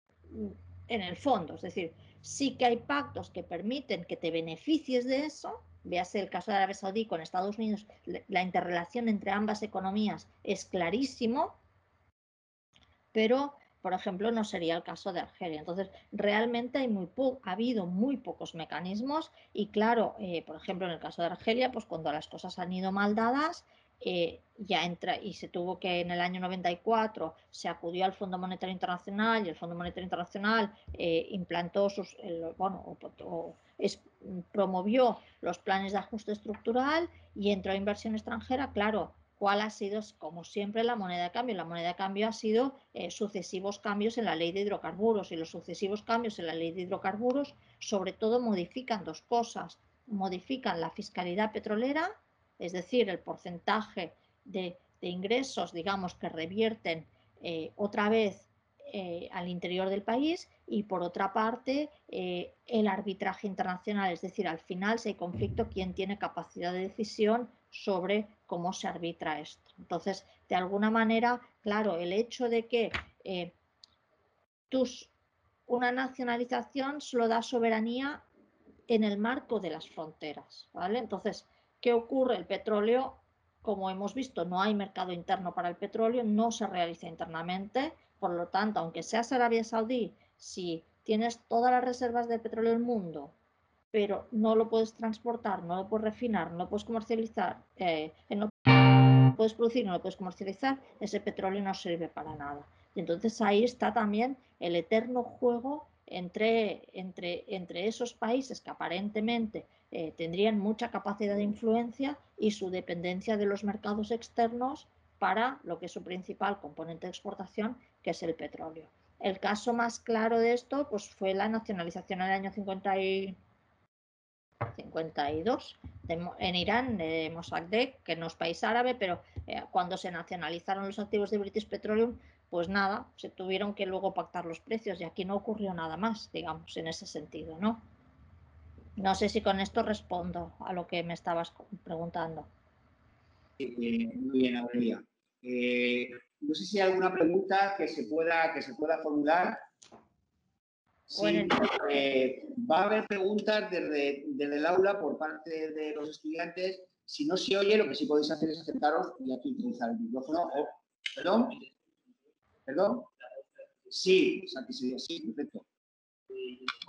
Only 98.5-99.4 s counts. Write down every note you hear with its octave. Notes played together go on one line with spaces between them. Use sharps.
C3 A#4 D5